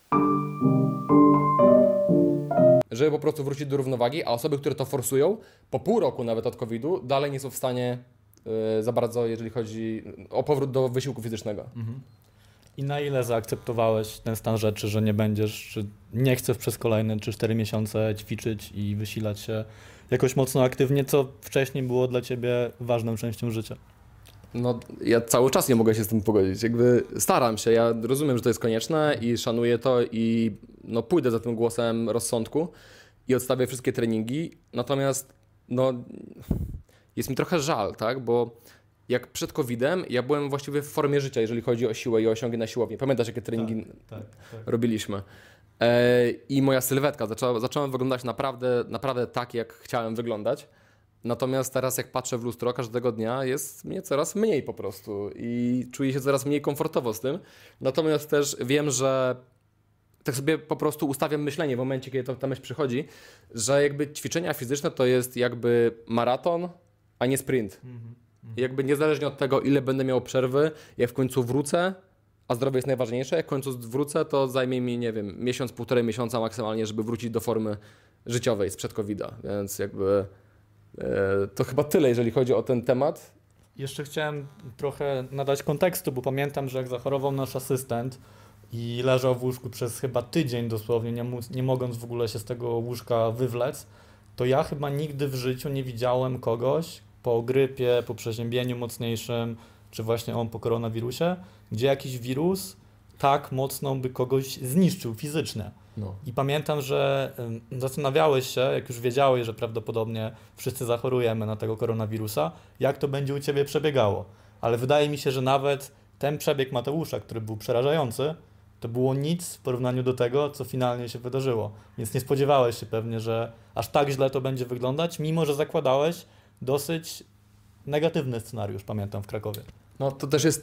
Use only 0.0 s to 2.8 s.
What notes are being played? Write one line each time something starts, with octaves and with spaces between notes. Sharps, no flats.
D3 G3 D6
C3 D#3 G3
D3 G3 C6
C6
B2 G3 D5
D#5
D5
D3 F3
F5
C3 F3 D#5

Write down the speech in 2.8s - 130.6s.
żeby po prostu wrócić do równowagi, a osoby, które to forsują, po pół roku nawet od COVID-u, dalej nie są w stanie yy, za bardzo, jeżeli chodzi o powrót do wysiłku fizycznego. Mhm. I na ile zaakceptowałeś ten stan rzeczy, że nie będziesz, czy nie chcesz przez kolejne 3 4 miesiące ćwiczyć i wysilać się jakoś mocno aktywnie, co wcześniej było dla ciebie ważną częścią życia? No, ja cały czas nie mogę się z tym pogodzić. Jakby staram się, ja rozumiem, że to jest konieczne i szanuję to i no, pójdę za tym głosem rozsądku i odstawię wszystkie treningi. Natomiast no, jest mi trochę żal, tak, bo jak przed COVID-em, ja byłem właściwie w formie życia, jeżeli chodzi o siłę i o osiągi na siłowni. Pamiętasz, jakie treningi tak, tak, tak. robiliśmy? E, I moja sylwetka zaczęła, zacząłem wyglądać naprawdę, naprawdę tak, jak chciałem wyglądać. Natomiast teraz jak patrzę w lustro każdego dnia jest mnie coraz mniej po prostu i czuję się coraz mniej komfortowo z tym. Natomiast też wiem, że tak sobie po prostu ustawiam myślenie w momencie, kiedy to, ta myśl przychodzi, że jakby ćwiczenia fizyczne to jest jakby maraton, a nie sprint. Mhm. I jakby niezależnie od tego, ile będę miał przerwy, jak w końcu wrócę, a zdrowie jest najważniejsze, jak w końcu wrócę, to zajmie mi, nie wiem, miesiąc, półtorej miesiąca maksymalnie, żeby wrócić do formy życiowej sprzed covid -a. Więc jakby e, to chyba tyle, jeżeli chodzi o ten temat. Jeszcze chciałem trochę nadać kontekstu, bo pamiętam, że jak zachorował nasz asystent i leżał w łóżku przez chyba tydzień dosłownie, nie, nie mogąc w ogóle się z tego łóżka wywlec, to ja chyba nigdy w życiu nie widziałem kogoś, po grypie, po przeziębieniu mocniejszym, czy właśnie on po koronawirusie, gdzie jakiś wirus tak mocno by kogoś zniszczył fizycznie. No. I pamiętam, że zastanawiałeś się, jak już wiedziałeś, że prawdopodobnie wszyscy zachorujemy na tego koronawirusa, jak to będzie u ciebie przebiegało. Ale wydaje mi się, że nawet ten przebieg Mateusza, który był przerażający, to było nic w porównaniu do tego, co finalnie się wydarzyło. Więc nie spodziewałeś się pewnie, że aż tak źle to będzie wyglądać, mimo że zakładałeś, dosyć negatywny scenariusz, pamiętam, w Krakowie. No to też jest